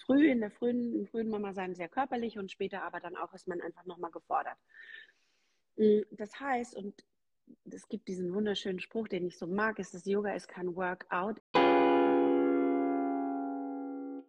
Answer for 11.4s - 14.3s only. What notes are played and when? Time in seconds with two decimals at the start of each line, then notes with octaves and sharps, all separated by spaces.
11.55 C#4 F4 G4 G#4 B4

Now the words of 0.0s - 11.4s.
früh in der frühen, im frühen Mama sein sehr körperlich und später aber dann auch ist man einfach nochmal gefordert. Mm, das heißt, und es gibt diesen wunderschönen Spruch, den ich so mag, ist, dass Yoga ist kein Workout,